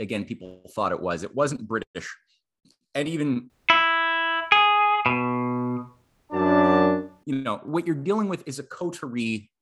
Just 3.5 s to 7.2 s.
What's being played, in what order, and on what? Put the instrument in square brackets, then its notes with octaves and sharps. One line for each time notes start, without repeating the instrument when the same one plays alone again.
[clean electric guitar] E4
G#4
B2
[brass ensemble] F#2 D4 A5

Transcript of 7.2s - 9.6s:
you know what you're dealing with is a coterie.